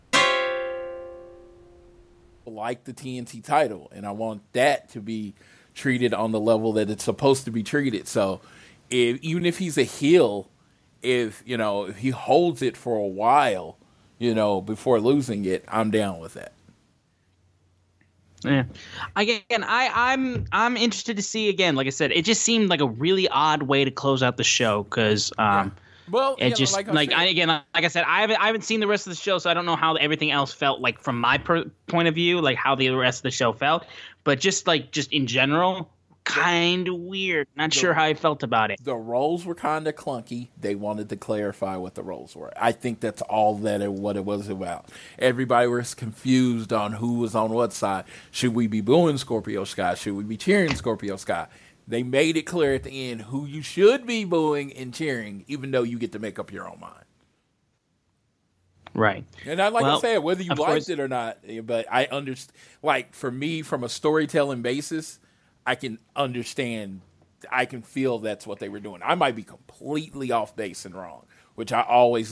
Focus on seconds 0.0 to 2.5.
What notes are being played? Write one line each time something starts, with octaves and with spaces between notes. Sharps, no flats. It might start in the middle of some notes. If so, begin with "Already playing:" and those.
F4 G4 C5 C#5 E5 F5